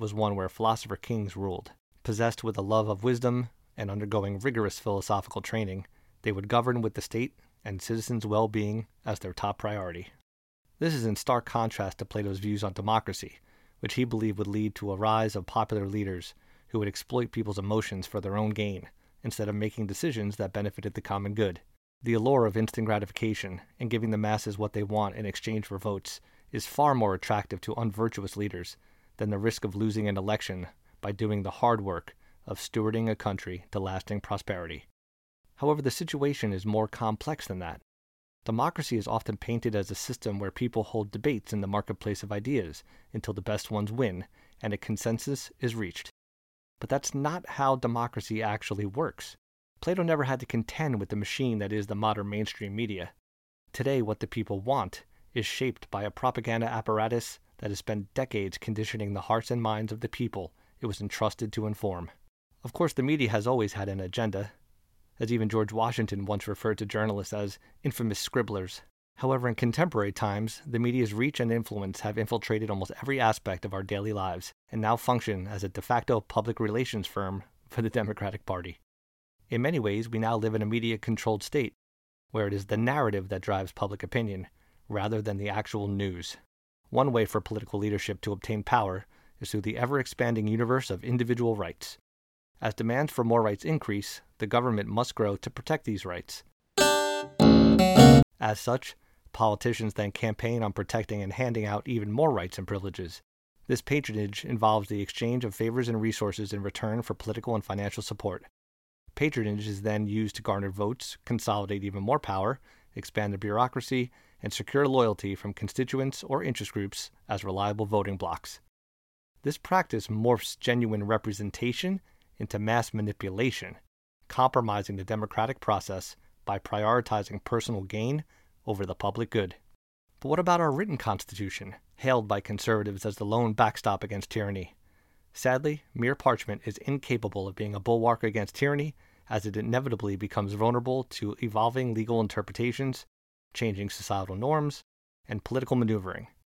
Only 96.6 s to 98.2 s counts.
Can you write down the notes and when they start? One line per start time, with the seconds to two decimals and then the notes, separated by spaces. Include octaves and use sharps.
96.78 D4 G4
97.40 A1 D2
97.79 F#3
97.96 C#2 B2 A#3 F#4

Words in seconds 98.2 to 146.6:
As such, politicians then campaign on protecting and handing out even more rights and privileges. This patronage involves the exchange of favors and resources in return for political and financial support. Patronage is then used to garner votes, consolidate even more power, expand the bureaucracy, and secure loyalty from constituents or interest groups as reliable voting blocs. This practice morphs genuine representation into mass manipulation, compromising the democratic process by prioritizing personal gain over the public good. But what about our written constitution, hailed by conservatives as the lone backstop against tyranny? Sadly, mere parchment is incapable of being a bulwark against tyranny, as it inevitably becomes vulnerable to evolving legal interpretations, changing societal norms, and political maneuvering.